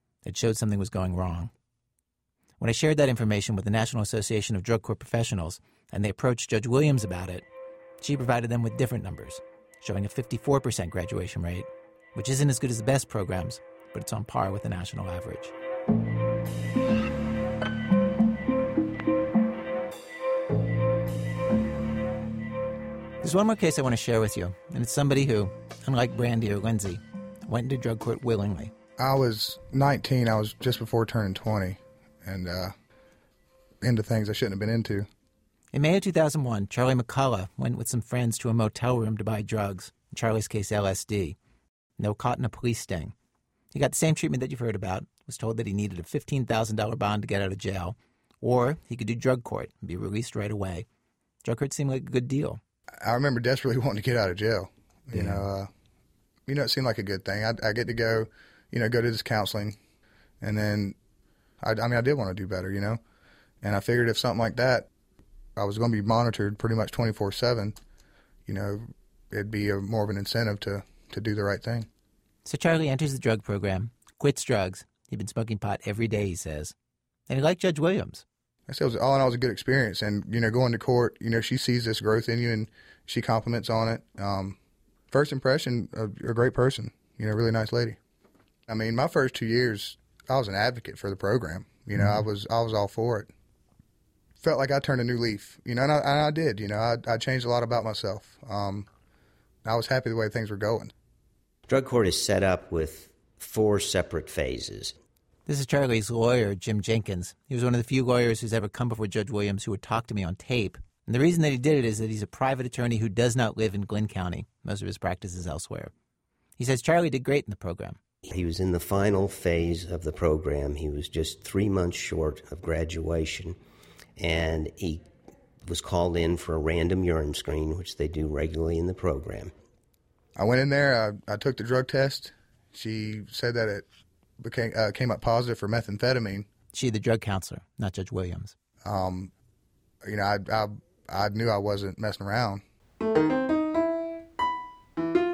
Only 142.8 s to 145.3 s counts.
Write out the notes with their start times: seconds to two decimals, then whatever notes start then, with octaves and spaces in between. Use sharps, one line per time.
143.01 A3
143.15 D#3
143.30 C4
143.49 D#4
143.74 E4
144.39 B5
144.97 E3
145.15 F4